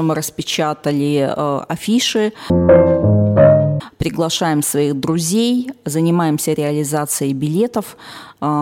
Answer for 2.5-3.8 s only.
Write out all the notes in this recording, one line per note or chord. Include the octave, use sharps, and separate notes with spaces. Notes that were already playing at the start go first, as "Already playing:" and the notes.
Already playing: F2
E3 C5 D5
G#2
D3 C#5 D#5